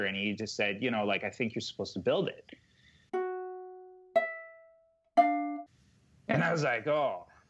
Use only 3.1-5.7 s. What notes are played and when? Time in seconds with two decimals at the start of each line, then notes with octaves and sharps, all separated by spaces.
3.13 F#4
4.16 E5
5.17 D4 F5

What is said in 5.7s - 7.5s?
And I was like, oh,